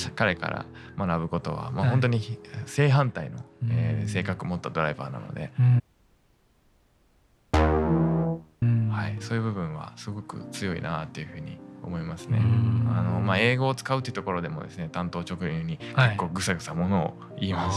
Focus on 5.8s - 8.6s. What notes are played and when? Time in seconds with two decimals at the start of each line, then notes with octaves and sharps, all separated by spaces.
7.54 D#2
7.85 E3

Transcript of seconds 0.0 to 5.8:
彼から学ぶことは、まあ、本当に正反対の、えー、性格を持ったドライバーなので、